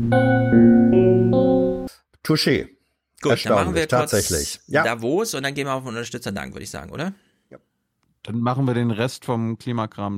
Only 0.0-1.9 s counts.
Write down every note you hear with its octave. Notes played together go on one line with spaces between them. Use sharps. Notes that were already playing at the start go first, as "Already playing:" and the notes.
Already playing: A#2
C4 F#5
A#2
F#3
C4